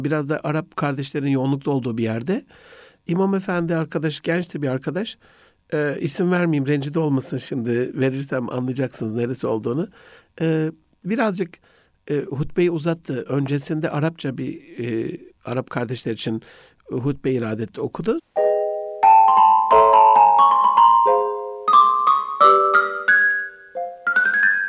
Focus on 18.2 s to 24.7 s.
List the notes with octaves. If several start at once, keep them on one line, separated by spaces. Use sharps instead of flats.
G#4 B4 D#5 G5
G5 A5
C6
A5 B5
A4 C#5 E5 G5 A#5 C6
A5 B5
G#5 A#5
C#6
C6
B5
A#5 C6
G#4 C5 F5
D#6
C6 D6
C#6 D#6
G4 B4 D5 D6 E6
D#6 F6
F#6 G#6
C5 F5
F6
F#6
G6
G#6
G6 A6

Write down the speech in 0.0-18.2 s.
Biraz da Arap kardeşlerin yoğunlukta olduğu bir yerde. İmam Efendi arkadaş, gençti bir arkadaş. E, isim vermeyeyim, rencide olmasın şimdi. Verirsem anlayacaksınız neresi olduğunu. E, birazcık e, hutbeyi uzattı. Öncesinde Arapça bir e, Arap kardeşler için hutbe irade etti, okudu.